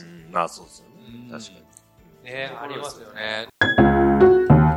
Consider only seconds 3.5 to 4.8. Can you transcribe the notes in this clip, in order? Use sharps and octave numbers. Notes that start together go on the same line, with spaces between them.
G#6
C#2
F#4
D#2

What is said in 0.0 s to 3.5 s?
うんまあそうですよね。うん確かに。ね、ありますよね。